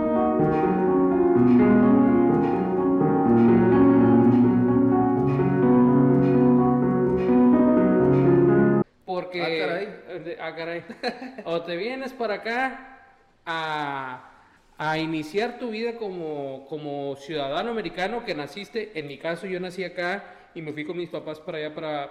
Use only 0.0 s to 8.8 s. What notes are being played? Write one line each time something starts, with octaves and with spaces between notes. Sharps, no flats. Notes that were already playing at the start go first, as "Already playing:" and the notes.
Already playing: A#3 D#4
F#4
D#3
F#3
C#4
F4
B2
G#3
C#4
F4
D#3
F#3
C#4
D#3
A#2
F#3
C#4
A#2
B2
F#3
C#4
F#4
C#3
F#3
B3
C#3
F#3
B3
F#4
F#3
F#3
B3
D#4
F#3
C#3
F3
G#3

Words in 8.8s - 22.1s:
porque... Ah, caray. Ah, caray. o te vienes para acá a, a iniciar tu vida como, como ciudadano americano que naciste. En mi caso, yo nací acá y me fui con mis papás para allá, para,